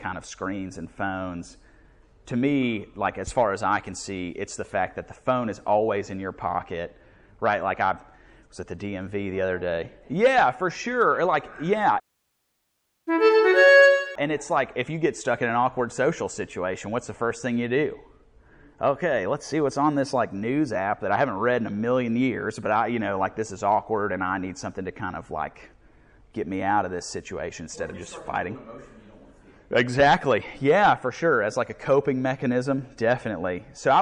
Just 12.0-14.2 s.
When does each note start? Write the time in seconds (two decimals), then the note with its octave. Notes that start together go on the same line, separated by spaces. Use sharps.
13.07 E4
13.19 A4
13.31 A4
13.43 F#4
13.55 C#5